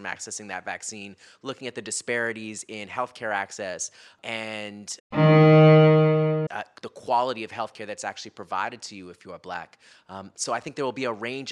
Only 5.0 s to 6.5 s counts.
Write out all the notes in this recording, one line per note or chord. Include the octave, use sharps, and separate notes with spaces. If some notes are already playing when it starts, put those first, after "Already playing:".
D#3